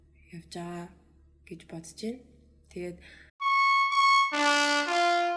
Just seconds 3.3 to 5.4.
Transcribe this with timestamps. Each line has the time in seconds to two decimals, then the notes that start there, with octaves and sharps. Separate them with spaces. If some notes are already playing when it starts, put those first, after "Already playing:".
3.41 C#6
3.91 C#6
4.33 D4
4.87 F4